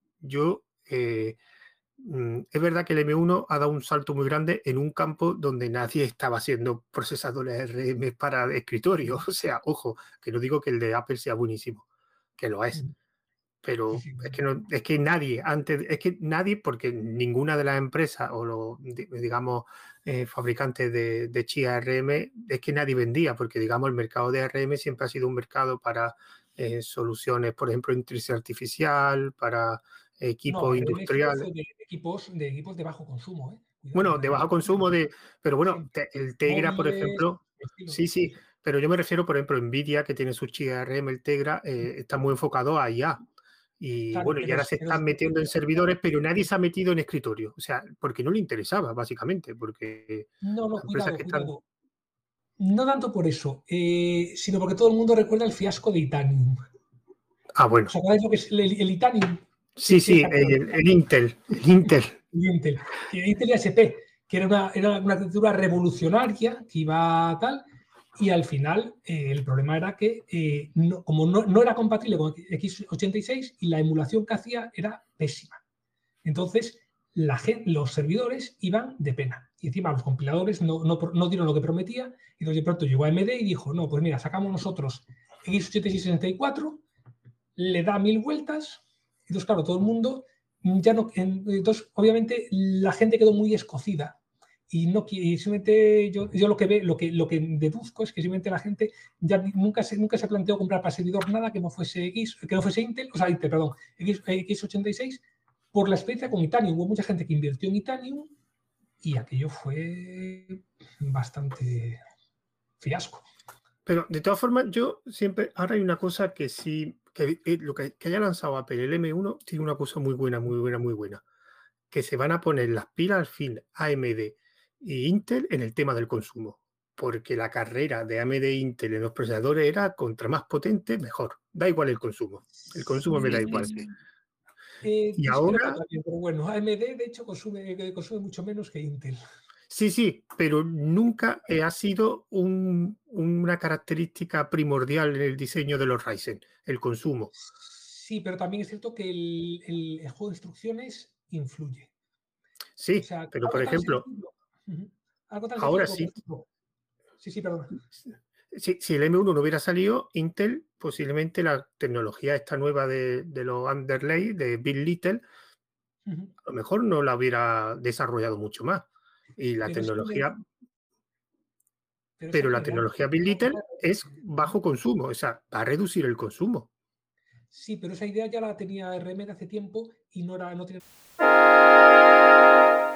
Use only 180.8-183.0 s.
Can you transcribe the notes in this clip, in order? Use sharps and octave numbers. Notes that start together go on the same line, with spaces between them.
C4 D#4 F4 G#4 A#4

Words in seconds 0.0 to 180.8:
yo eh, Mm, es verdad que el M1 ha dado un salto muy grande en un campo donde nadie estaba haciendo procesadores RM para escritorio. O sea, ojo, que no digo que el de Apple sea buenísimo, que lo es. Pero es que, no, es que nadie, antes, es que nadie, porque ninguna de las empresas o los, digamos, eh, fabricantes de, de chía RM, es que nadie vendía, porque, digamos, el mercado de RM siempre ha sido un mercado para eh, soluciones, por ejemplo, inteligencia artificial, para equipos industriales. De equipos, de equipos de bajo consumo. ¿eh? bueno, de bajo consumo, de, pero bueno, el Tegra, por ejemplo, sí, sí, pero yo me refiero, por ejemplo, Nvidia, que tiene su chip ARM, el Tegra, está muy enfocado a IA. Y bueno, y ahora se están metiendo en servidores, pero nadie se ha metido en escritorio. O sea, porque no le interesaba, básicamente, porque no, no, cuidado, No tanto por eso, eh, sino porque todo el mundo recuerda el fiasco de Itanium. Ah, bueno. ¿Os acordáis lo que es el, el Itanium? Sí, sí, el, Intel. El Intel. El Intel. El Intel SP, que era una, era una arquitectura revolucionaria que iba tal, y al final eh, el problema era que eh, como no, era compatible con x86 y la emulación que hacía era pésima. Entonces, los servidores iban de pena. Y encima los compiladores no, no, dieron lo que prometía. Y entonces de pronto llegó AMD y dijo, no, pues mira, sacamos nosotros x86-64, le da mil vueltas. Y entonces, claro, todo el mundo ya no... Entonces, obviamente, la gente quedó muy escocida y no y simplemente yo, yo, lo que ve, lo que lo que deduzco es que simplemente la gente ya nunca se nunca se planteó comprar para servidor nada que no fuese X, que no fuese Intel, o sea, Intel, perdón, X, X86 por la experiencia con Itanium. Hubo mucha gente que invirtió en Itanium y aquello fue bastante fiasco. Pero de todas formas, yo siempre, ahora hay una cosa que sí, que, eh, lo que, que haya lanzado Apple, el M1, tiene una cosa muy buena, muy buena, muy buena, que se van a poner las pilas al fin AMD y Intel en el tema del consumo, porque la carrera de AMD e Intel en los procesadores era contra más potente, mejor. Da igual el consumo. El consumo me da igual. Eh, y ahora. pero bueno, AMD de hecho consume, eh, consume mucho menos que Intel. Sí, sí, pero nunca ha sido una característica primordial en el diseño de los Ryzen, el consumo. Sí, pero también es cierto que el, el, juego de instrucciones influye. Sí, pero por ejemplo, Ahora sí. Sí, sí, perdón. Si, el M1 no hubiera salido, Intel, posiblemente la tecnología esta nueva de, los underlay, de Bill Little, a lo mejor no la hubiera desarrollado mucho más. Y la tecnología. pero, la tecnología Bill Little es bajo consumo, o sea, va a reducir el consumo. Sí, pero esa idea ya la tenía RM hace tiempo y no, era, no tiene